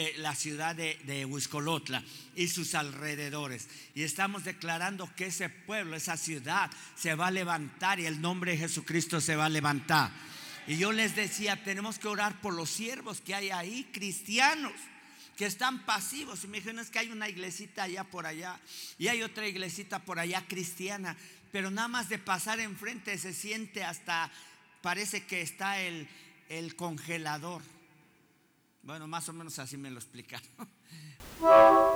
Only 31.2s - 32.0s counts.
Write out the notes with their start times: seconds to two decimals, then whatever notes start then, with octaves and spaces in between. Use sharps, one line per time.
31.41 E4
31.44 E5
31.48 G4
31.51 C#5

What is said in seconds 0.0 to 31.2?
la ciudad de, de Huiscolotla y sus alrededores. Y estamos declarando que ese pueblo, esa ciudad, se va a levantar y el nombre de Jesucristo se va a levantar. Y yo les decía, tenemos que orar por los siervos que hay ahí, cristianos, que están pasivos. Y me dijeron, es que hay una iglesita allá por allá y hay otra iglesita por allá cristiana, pero nada más de pasar enfrente se siente hasta, parece que está el, el congelador. Bueno, más o menos así me lo explicaron.